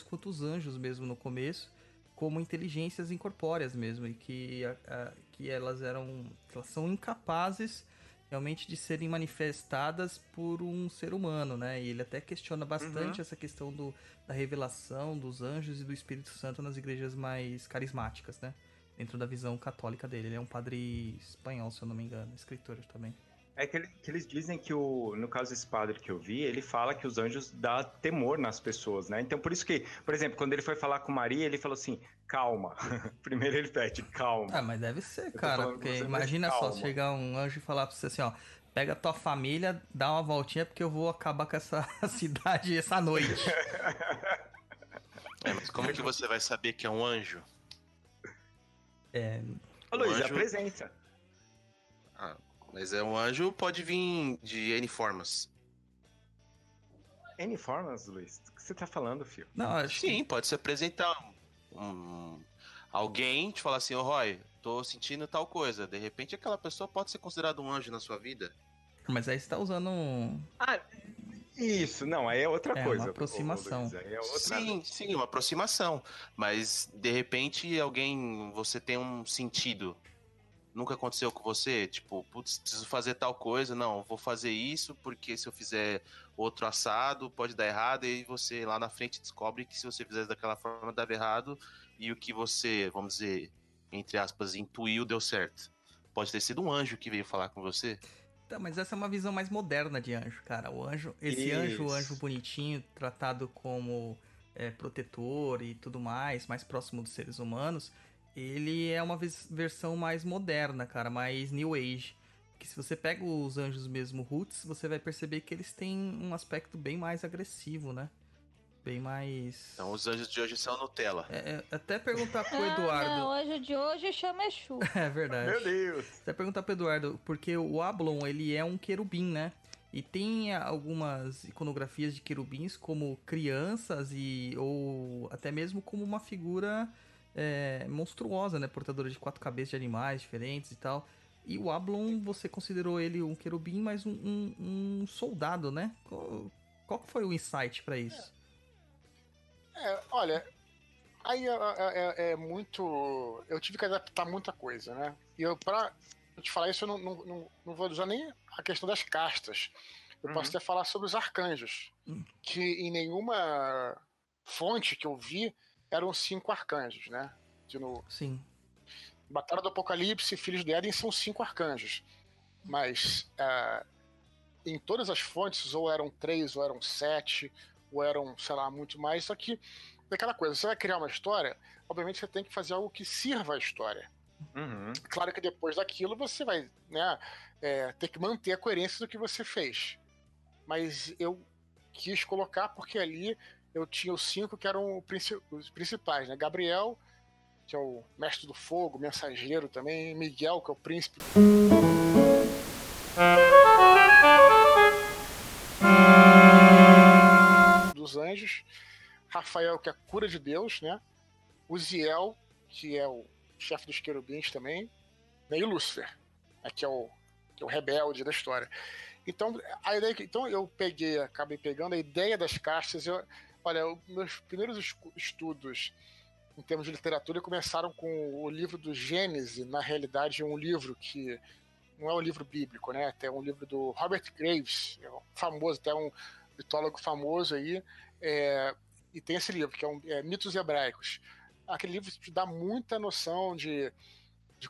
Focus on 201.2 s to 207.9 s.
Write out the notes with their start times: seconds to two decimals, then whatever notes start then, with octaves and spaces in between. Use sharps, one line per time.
201.36 G#3
201.70 A3 E4
201.82 E3
202.14 A3 A#3 C#4
203.18 F3
203.36 C5
203.51 C#5
203.65 A4
203.78 F#4
203.95 G4
204.08 G#5
204.22 D4
204.38 C#5
204.49 A4
204.64 D5
204.76 G#4
205.83 F#3 G3 F4 F5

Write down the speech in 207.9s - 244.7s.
dos anjos, Rafael, que é a cura de Deus, né? Uziel, que é o chefe dos querubins também, né? e Lúcifer, né? que, é o, que é o rebelde da história. Então, a ideia, que- então eu peguei, acabei pegando a ideia das castas. Eu, olha, meus primeiros estudos em termos de literatura começaram com o livro do Gênesis. Na realidade, é um livro que não é um livro bíblico, né? Até um livro do Robert Graves, é famoso, até um mitólogo famoso aí. é, e tem esse livro, que é, um, é Mitos Hebraicos. Aquele livro te dá muita noção de, de